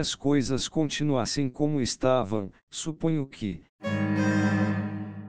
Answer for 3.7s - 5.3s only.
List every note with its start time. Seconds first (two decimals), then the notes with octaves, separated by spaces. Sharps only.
3.83 G#2 D#3 G3 C#5
4.15 C5